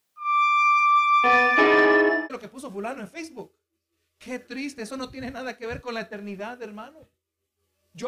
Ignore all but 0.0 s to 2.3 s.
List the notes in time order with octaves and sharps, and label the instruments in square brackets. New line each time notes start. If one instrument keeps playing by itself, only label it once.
[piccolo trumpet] D6
[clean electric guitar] B3 [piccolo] A6
[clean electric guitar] D#4 E4 G#4